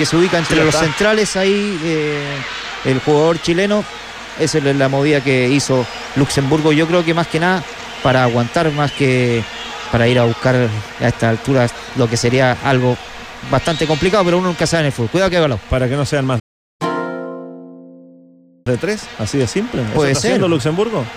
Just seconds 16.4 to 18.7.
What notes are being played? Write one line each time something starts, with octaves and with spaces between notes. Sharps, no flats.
F3 C4 E4 F4 A#4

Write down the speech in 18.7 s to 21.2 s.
de tres, así de simple. ¿Eso Puede ser. Luxemburgo?